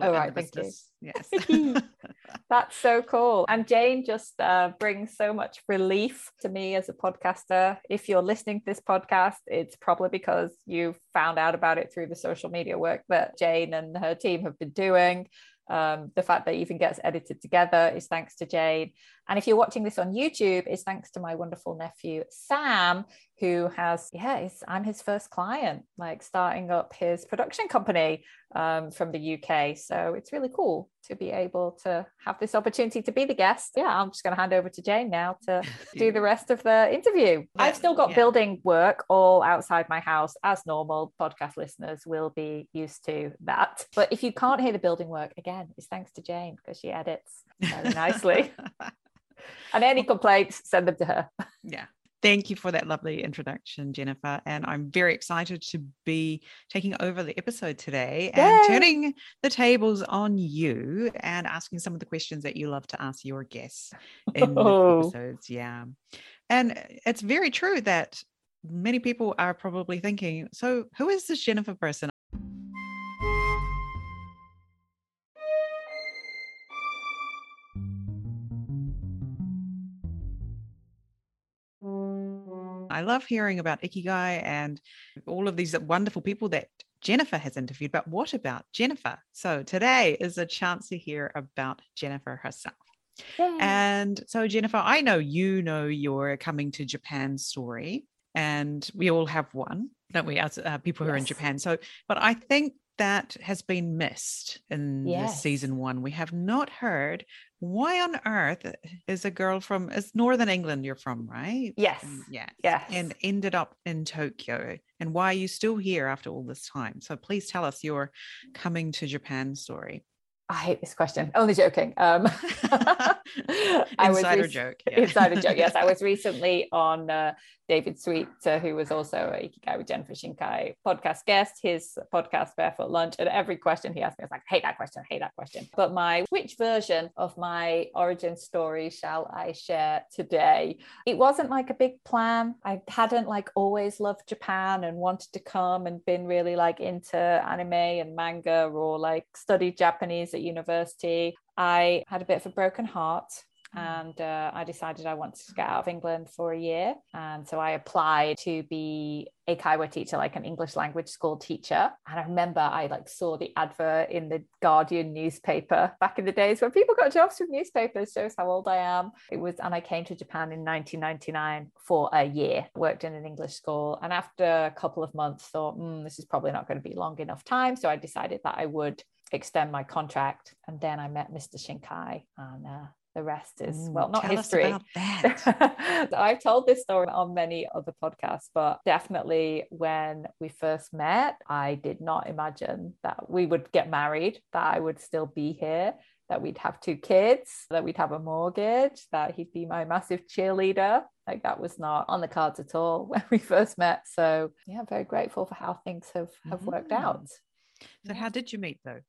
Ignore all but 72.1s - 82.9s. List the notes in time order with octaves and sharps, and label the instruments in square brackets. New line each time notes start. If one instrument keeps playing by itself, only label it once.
[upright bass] G3 C4
[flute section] C6
[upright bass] F#1 D3 [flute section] G#4 E5 C6
[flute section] C6
[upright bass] F2
[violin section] D#5
C7
D6
[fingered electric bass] G2
G#2
A#2
A#2
C#3
F1
F#2
C3
F#3
E2
F#1
A1
[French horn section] G3
F#3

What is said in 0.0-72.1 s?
Like oh, right, thank business. you. Yes, that's so cool. And Jane just uh, brings so much relief to me as a podcaster. If you're listening to this podcast, it's probably because you found out about it through the social media work that Jane and her team have been doing. Um, the fact that it even gets edited together is thanks to Jane. And if you're watching this on YouTube, it's thanks to my wonderful nephew, Sam, who has, yeah, I'm his first client, like starting up his production company um, from the UK. So it's really cool to be able to have this opportunity to be the guest. Yeah, I'm just going to hand over to Jane now to do the rest of the interview. Yeah, I've still got yeah. building work all outside my house as normal. Podcast listeners will be used to that. But if you can't hear the building work, again, it's thanks to Jane because she edits very nicely. and any complaints, send them to her. Yeah. Thank you for that lovely introduction, Jennifer. And I'm very excited to be taking over the episode today Yay! and turning the tables on you and asking some of the questions that you love to ask your guests in oh. episodes. Yeah. And uh, it's very true that many people are probably thinking, so who is this Jennifer person?